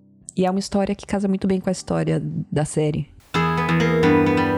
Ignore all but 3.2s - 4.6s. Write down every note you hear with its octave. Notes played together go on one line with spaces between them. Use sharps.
E2 E4 G#4
B3
E2
A#3
G2 B3
B3
G3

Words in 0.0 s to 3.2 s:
E é uma história que casa muito bem com a história da série.